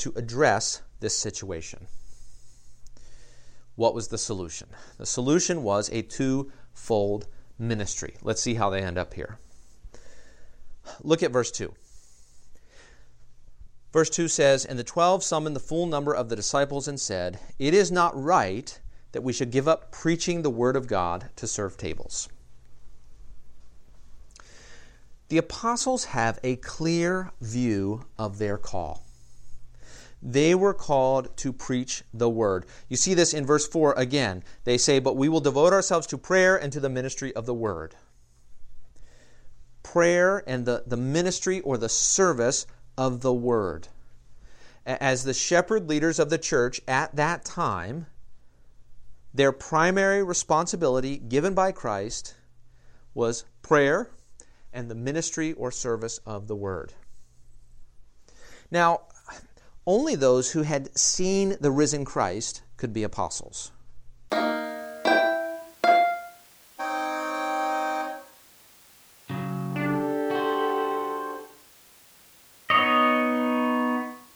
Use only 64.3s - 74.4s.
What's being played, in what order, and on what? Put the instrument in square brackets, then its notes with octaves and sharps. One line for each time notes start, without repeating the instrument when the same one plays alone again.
[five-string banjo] A#3 D#4
E4 G5
F5
[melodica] C4 D#4 C#5 G5
[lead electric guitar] C#3 F#3
[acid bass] D4 [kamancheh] G4 A4
[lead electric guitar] F#4 C5
[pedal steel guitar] B3 D#4 C#5 D#5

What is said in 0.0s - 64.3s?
to address this situation. What was the solution? The solution was a two-fold ministry. Let's see how they end up here. Look at verse 2. Verse 2 says, And the twelve summoned the full number of the disciples and said, It is not right that we should give up preaching the word of God to serve tables. The apostles have a clear view of their call. They were called to preach the word. You see this in verse 4 again. They say, But we will devote ourselves to prayer and to the ministry of the word. Prayer and the, the ministry or the service of the word. As the shepherd leaders of the church at that time, their primary responsibility given by Christ was prayer and the ministry or service of the word. Now, only those who had seen the risen Christ could be apostles.